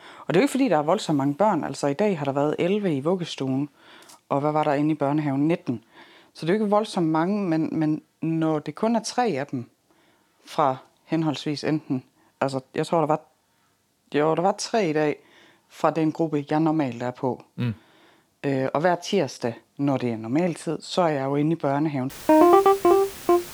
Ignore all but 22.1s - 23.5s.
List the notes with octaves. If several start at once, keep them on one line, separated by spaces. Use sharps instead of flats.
D#4
F4
G4
G4
F4
G4
F4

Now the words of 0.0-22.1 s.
Og det er jo ikke fordi, der er voldsomt mange børn. Altså i dag har der været 11 i vuggestuen, og hvad var der inde i børnehaven? 19. Så det er jo ikke voldsomt mange, men, men når det kun er tre af dem fra henholdsvis enten, altså jeg tror, der var, jo, der var tre i dag fra den gruppe, jeg normalt er på. Mm. Øh, og hver tirsdag, når det er normaltid, så er jeg jo inde i børnehaven,